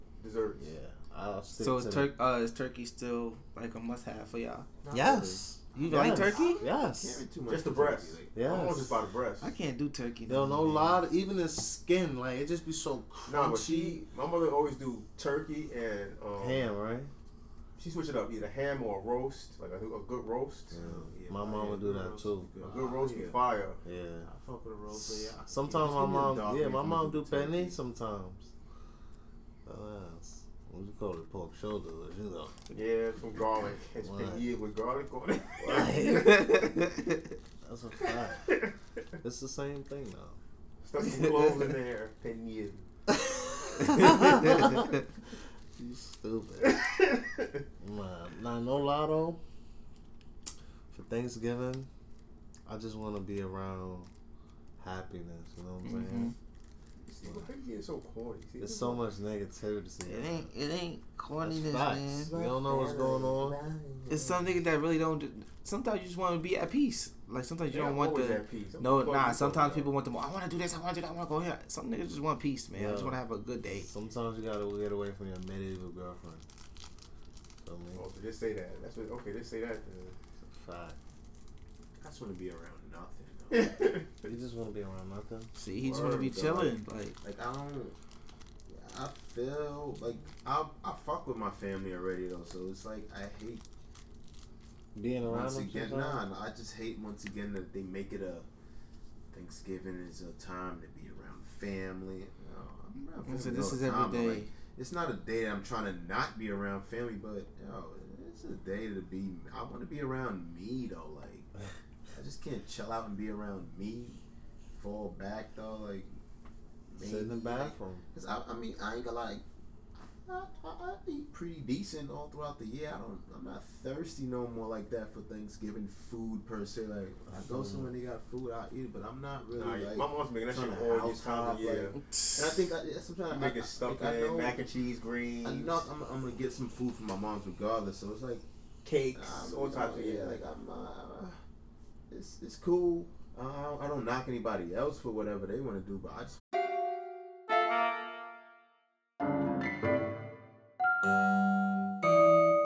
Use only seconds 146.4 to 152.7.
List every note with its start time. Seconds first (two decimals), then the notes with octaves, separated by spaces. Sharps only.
146.53 F#4 G4 F5
147.49 F4 A4 E5 F5
147.70 A#3
149.20 G1 C#2 C#3 D4 F5
149.46 F2
149.61 A6 B6 C7
149.83 A2 C3 D5 B6
150.80 F#5 F6
151.03 G2
152.03 E3 D5 D#6 C#7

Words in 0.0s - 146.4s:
desserts. Yeah, I'll stick So to is, tur- uh, is turkey still like a must have for y'all? Not Yes. You Yes. like turkey? really. Yes. Carry too much Just the for turkey, breast. like- Yes. I'm just by the breast. I can't do turkey. Yo, no man. lie, even the skin, like it just be so crunchy. Nah, but she, my mother always do turkey and um, ham, right? She switch it up, either ham or a roast, like a, a good roast. Yeah. Yeah, My my mom would do that roast too. A good. good roast be Yeah. fire. Yeah. I fuck with a roast, but yeah. Sometimes Yeah, my just give me a mom, yeah, my mom do turkey. penne sometimes. Oh, yes. What you call it? Pork shoulder, you know. Yeah, some garlic. It's been years with garlic on it. That's a fact. It's the same thing though. Stuff some cloves in there. Penne. You stupid. nah, nah, no lotto. For Thanksgiving, I just want to be around happiness. You know what I'm mm-hmm. saying? See, why you getting so corny? See, There's so much negativity. It ain't. It ain't corniness, man. We don't know what's going on. It's some niggas that really don't. do- Sometimes you just want to be at peace. Like sometimes you Yeah, don't I'm want always the. at peace. I'm No, nah. Sometimes people want the. I want to do this. I want to do that. I want to go here. Some niggas just want peace, man. I just want to have a good day. Sometimes you gotta get away from your medieval girlfriend. Feel me? Oh, just say that. That's what. Okay, just say that. Uh, Fact. I just want to be around nothing. Then. You just want to be around nothing. See, he just want to be chilling. Like Like I don't. I feel like I I fuck with my family already though, so it's like I hate Being around once again. sometimes. Nah, I just hate once again that they make it a Thanksgiving is a time to be around family. No, I'm around family so this is the time, but, day. like, it's not a day that I'm trying to not be around family, but yo, it's a day to be. I want to be around me though. Like I just can't chill out and be around me. Fall back though, like Sit in the maybe, like, bathroom. Cause I, I mean, I ain't gonna like. I, I, I eat pretty decent all throughout the year. I don't. I'm not thirsty no more like that for Thanksgiving food per se. Like I go somewhere and they got food, I eat it, but I'm not really Nah, like. my mom's making that shit trying to all house these times hop, like- and I think I, that's what I'm trying to Making I- stuff like, I in mac and cheese, greens, I know I'm, I'm gonna get some food from my mom's regardless. So it's like cakes, I'm, all types of yeah, yeah. like I'm. Uh, it's it's cool. Uh, I don't, knock anybody else for whatever they want to do, but I just